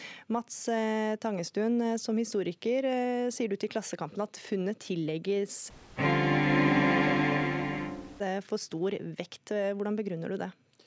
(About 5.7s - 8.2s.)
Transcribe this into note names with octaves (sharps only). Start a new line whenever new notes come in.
D3 F3 G3 C4 C#4 F4